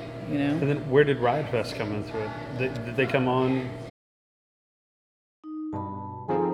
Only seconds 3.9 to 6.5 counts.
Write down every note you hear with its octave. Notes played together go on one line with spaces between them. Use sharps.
D#4
G2 B2 A5 B5
D#3 F3 C4 D#4 G#4 A4 A#5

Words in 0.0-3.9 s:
You know. And then where did Riot Fest come into it? Did, did they come on?